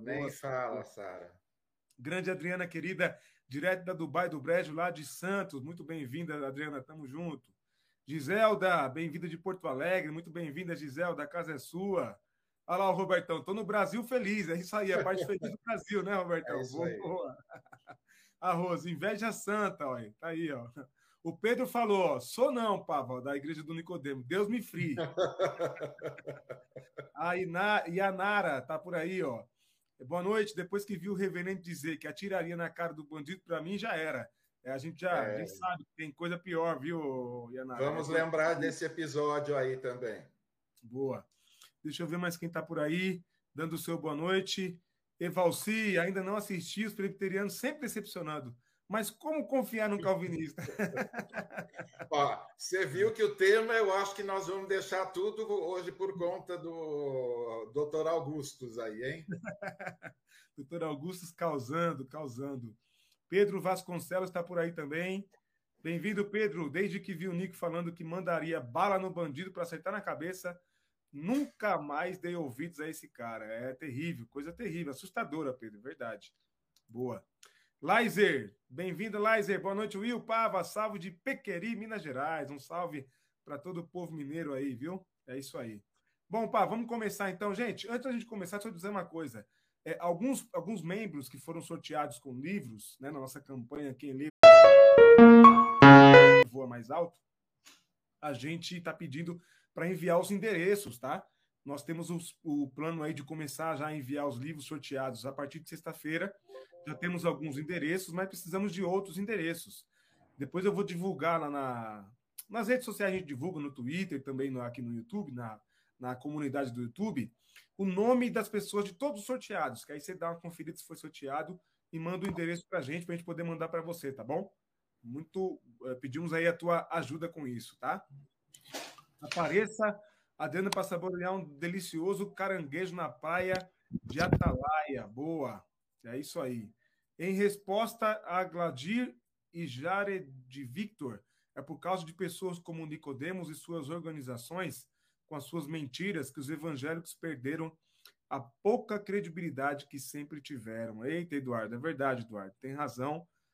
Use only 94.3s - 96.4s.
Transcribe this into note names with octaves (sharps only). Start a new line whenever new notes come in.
E5
C#5
A#4
A#3
C#6
C#3
B4